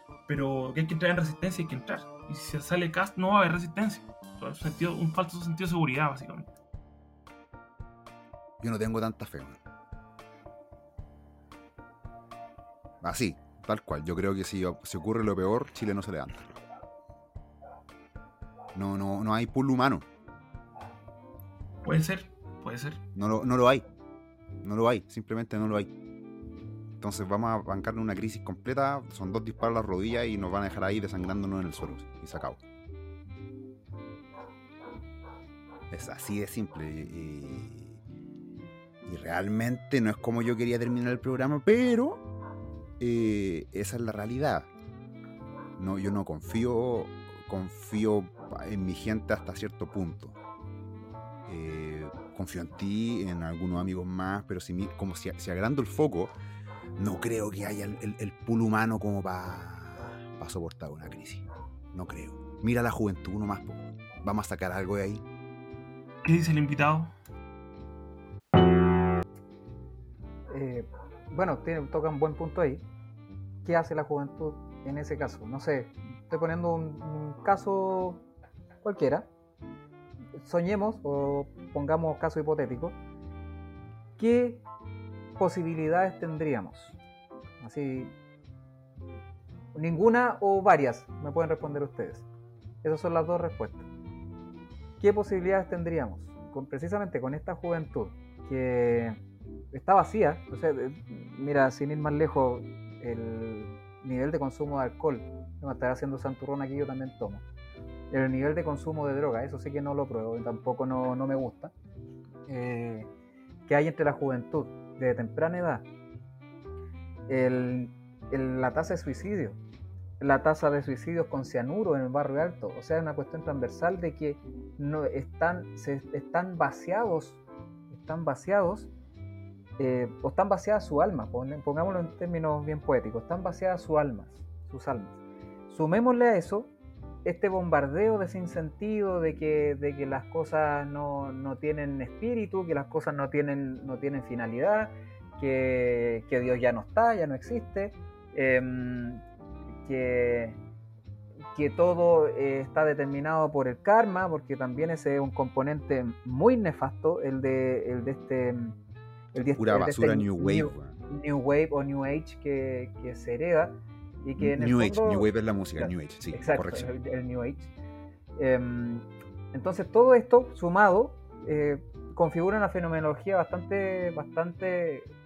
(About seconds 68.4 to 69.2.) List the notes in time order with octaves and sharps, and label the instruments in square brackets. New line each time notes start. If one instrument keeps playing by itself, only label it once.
[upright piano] F2 F#4 F#7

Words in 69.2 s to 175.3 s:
Eh, bueno, tiene, toca un buen punto ahí. ¿Qué hace la juventud en ese caso? No sé, estoy poniendo un, un caso cualquiera. Soñemos o pongamos caso hipotético. ¿Qué posibilidades tendríamos? Así, ninguna o varias, me pueden responder ustedes. Esas son las dos respuestas. ¿Qué posibilidades tendríamos? Con, precisamente con esta juventud que está vacía. O sea, mira, sin ir más lejos, el nivel de consumo de alcohol, me estará haciendo santurrón aquí, yo también tomo. El nivel de consumo de droga, eso sí que no lo pruebo tampoco no, no me gusta. Eh, que hay entre la juventud de temprana edad. La tasa de suicidio, la tasa de suicidios con cianuro en el barrio alto, o sea, es una cuestión transversal de que están, están vaciados, están vaciados eh, o están vaciadas su alma, pon- pongámoslo en términos bien poéticos, están vaciadas sus almas, sus almas. Sumémosle a eso este bombardeo de sinsentido, de que, de que las cosas no, no tienen espíritu, que las cosas no tienen, no tienen finalidad, que, que Dios ya no está, ya no existe, em, que, que todo eh, está determinado por el karma, porque también ese es un componente muy nefasto, el de, el de este... El de, Pura basura este New Wave. New, Wave o New Age que, que se hereda. Y que en New el Age, New Wave es la música, New Age, sí, exacto, El, New Age. Em, entonces todo esto sumado eh, configura una fenomenología bastante, bastante